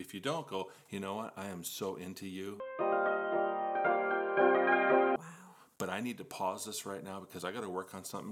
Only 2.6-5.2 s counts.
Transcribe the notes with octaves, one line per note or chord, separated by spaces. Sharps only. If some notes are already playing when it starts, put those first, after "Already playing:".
Already playing: C5
G3 A#3 F4 D#5
F5
D#5
G3 A#3 F4
G5
G3 A#3 F4 F5
G5
G3 C4 F4 G5
D#5
G5
F5
G3 C4 F4 D#5